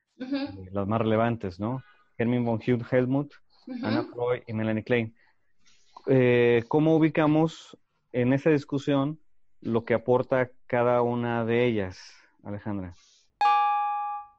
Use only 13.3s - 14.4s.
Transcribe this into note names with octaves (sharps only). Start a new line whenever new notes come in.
G#5 D6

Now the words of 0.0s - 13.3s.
eh, las más relevantes, ¿no? Hermin von Hugh Helmut, Anna Freud y Melanie Klein. Eh, ¿Cómo ubicamos en esa discusión lo que aporta cada una de ellas, Alejandra?